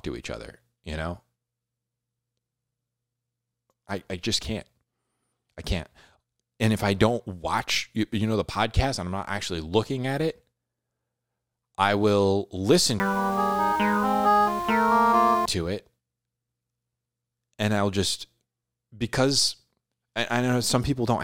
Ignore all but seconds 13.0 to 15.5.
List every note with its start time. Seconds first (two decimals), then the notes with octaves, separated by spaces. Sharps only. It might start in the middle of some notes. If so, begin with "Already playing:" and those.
Already playing: G3 B4
13.14 A#3
13.37 G#4
13.58 D#4
13.80 G#3 B4
14.02 C4
14.24 G#4
14.46 F4
14.68 A3 A#4
14.90 A#3
15.13 F4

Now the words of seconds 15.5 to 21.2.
to it and I'll just, because I, I know some people don't